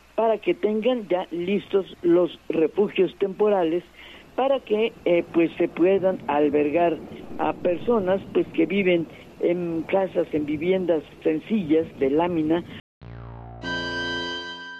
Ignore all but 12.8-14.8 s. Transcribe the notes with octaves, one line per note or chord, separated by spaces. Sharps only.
A#1
F2 B5 G6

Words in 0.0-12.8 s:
para que tengan ya listos los refugios temporales para que eh, pues se puedan albergar a personas pues que viven en casas, en viviendas sencillas de lámina